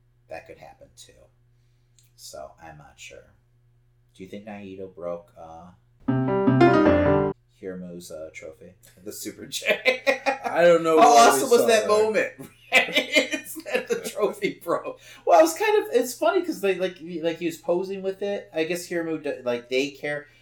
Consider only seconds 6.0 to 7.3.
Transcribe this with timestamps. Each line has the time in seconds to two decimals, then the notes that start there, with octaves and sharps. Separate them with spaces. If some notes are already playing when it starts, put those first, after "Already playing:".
6.08 C3
6.28 G3
6.47 C3
6.61 F4
6.67 G3
6.73 D#4
6.85 F2 D4
7.05 D3 G3